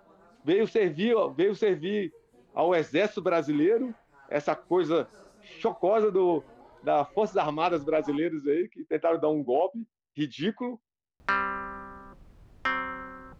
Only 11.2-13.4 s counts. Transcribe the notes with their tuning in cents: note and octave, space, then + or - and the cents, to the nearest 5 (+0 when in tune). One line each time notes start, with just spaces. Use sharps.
G3 +0 C4 +0
F#3 +25 C4 +0